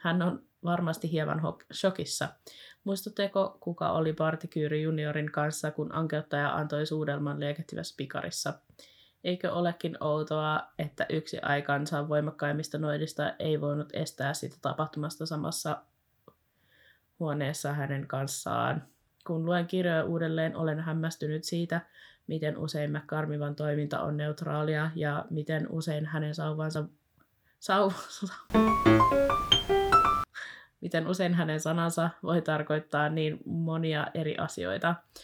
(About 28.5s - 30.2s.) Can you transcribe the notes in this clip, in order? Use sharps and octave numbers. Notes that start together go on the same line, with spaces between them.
A3
C#6
A2
C6
C#4
D6
G7
G4
E6
D6